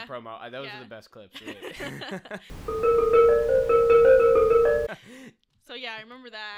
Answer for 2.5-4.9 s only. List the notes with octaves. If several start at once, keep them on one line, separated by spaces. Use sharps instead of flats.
A4
A#4
A4
A#4
D5
C5
A#4
A#4
C5
A#4
A4
A#4
D5